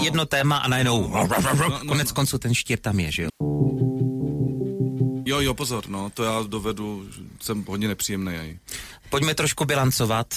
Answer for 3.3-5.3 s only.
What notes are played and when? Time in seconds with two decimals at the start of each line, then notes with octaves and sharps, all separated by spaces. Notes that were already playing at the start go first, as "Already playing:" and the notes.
3.40 D2
3.60 C3
3.81 C3
4.00 C3
4.20 D2
4.40 C3
4.60 G3
4.80 C3
5.00 C3